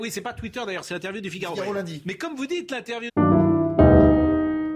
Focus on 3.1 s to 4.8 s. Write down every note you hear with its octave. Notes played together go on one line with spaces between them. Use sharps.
G2 D#3 F#3 A#3 D4
E4
E1 D2 D3 G3 B3 D#4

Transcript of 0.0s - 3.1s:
Oui, c'est pas Twitter d'ailleurs, c'est l'interview du Figaro. Figaro lundi. Mais comme vous dites, l'interview